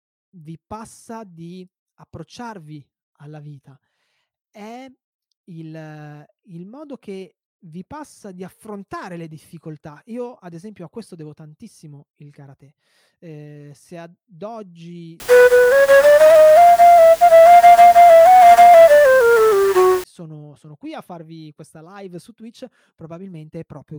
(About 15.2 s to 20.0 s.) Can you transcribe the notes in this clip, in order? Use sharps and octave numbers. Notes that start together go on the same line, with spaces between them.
B4
B4
C#5
C#5
D5
D#5
E5
D#5
F5
F5
E5
F5
E5
F5
F5
F5
F5
E5
F#5
F5
F5
E5
D5
C5
A#4
A4
G4
F#4